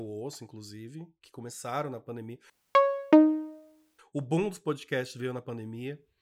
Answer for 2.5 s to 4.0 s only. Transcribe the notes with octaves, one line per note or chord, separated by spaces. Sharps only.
C#5
D#4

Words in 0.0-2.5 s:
ouço, inclusive, que começaram na pandemia.